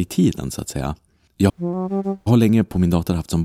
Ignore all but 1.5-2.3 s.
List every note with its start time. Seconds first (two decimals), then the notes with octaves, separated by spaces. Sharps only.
1.59 F3
1.73 F#3
1.89 G3
2.04 G3